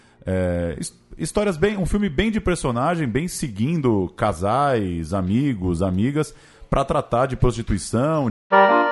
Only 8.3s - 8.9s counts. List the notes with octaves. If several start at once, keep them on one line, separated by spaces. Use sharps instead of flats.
G3 A#4 D5
A#3 D4 F4